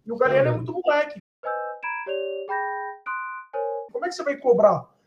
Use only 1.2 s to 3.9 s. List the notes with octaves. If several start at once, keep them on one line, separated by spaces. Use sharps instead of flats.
B4 C5 D#5 G#5 E6 G6
A#5 B5 G#6 D7 E7
G4 C#5 D5 F7
G#4 G5 B5 G6 A#6
C6 D#6 F#6 D7
A#4 C5 C#5 G#5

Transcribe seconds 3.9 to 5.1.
Como é que você vai cobrar